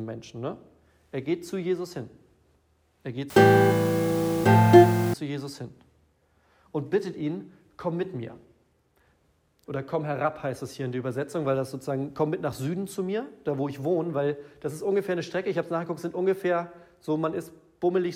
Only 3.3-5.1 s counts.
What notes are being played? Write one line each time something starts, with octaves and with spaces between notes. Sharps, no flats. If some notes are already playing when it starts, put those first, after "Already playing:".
A2 E3 G3 G4
A2 F3 G4
F4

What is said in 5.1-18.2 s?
zu Jesus hin und bittet ihn, komm mit mir. Oder komm herab heißt es hier in der Übersetzung, weil das sozusagen, komm mit nach Süden zu mir, da wo ich wohne, weil das ist ungefähr eine Strecke, ich habe es nachgeguckt, sind ungefähr so, man ist bummelig